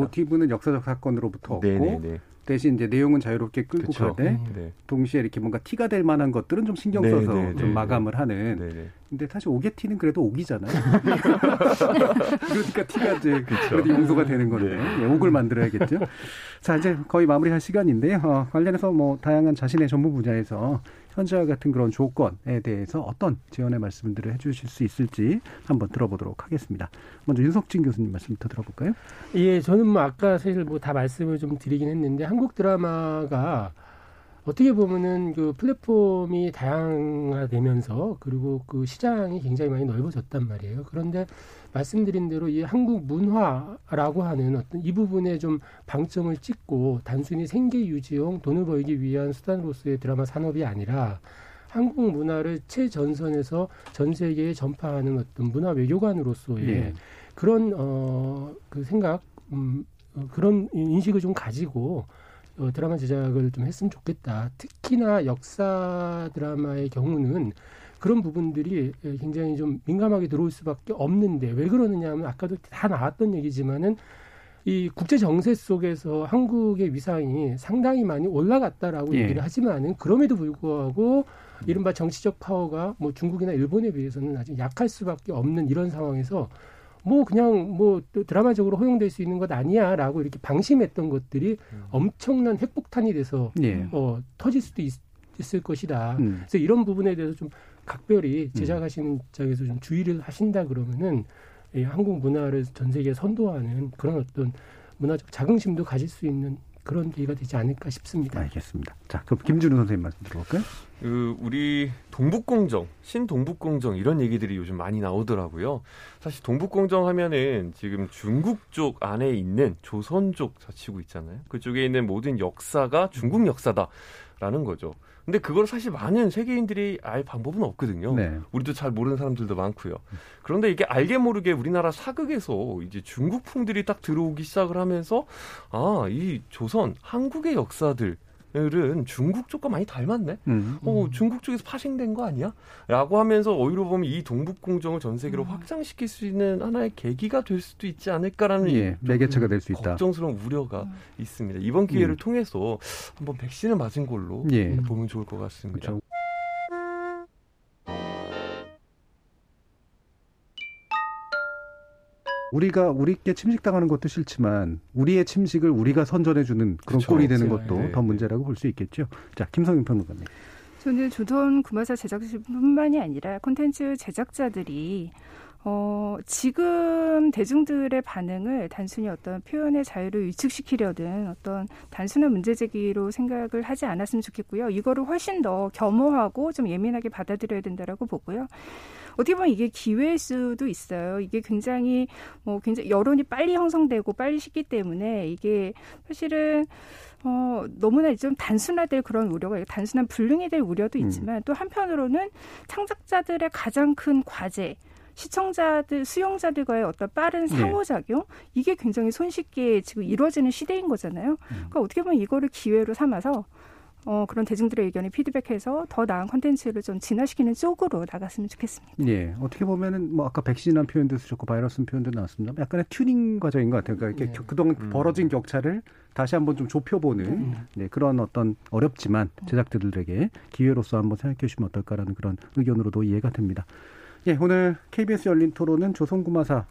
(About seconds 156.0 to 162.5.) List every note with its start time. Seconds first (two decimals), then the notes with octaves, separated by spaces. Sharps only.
156.12 F5
156.70 F4
157.88 F#1 F2 A#3 D#4 G4 D#5 B5
158.31 C4 A4 F6
160.58 D7 F#7
160.91 A5 D#6 A#6
161.32 D5 F6
162.26 C#5 B5 G#6